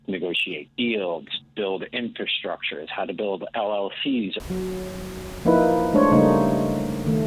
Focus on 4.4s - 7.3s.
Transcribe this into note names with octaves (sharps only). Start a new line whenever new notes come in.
F#3
F3 A#3 D#4 E4 B4
G#3 A3 D4 C5 C#5
C#3 G3 A3 A#3 D4 D#4
D#3 A3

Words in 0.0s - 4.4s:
negotiate deals, build infrastructures, how to build LLCs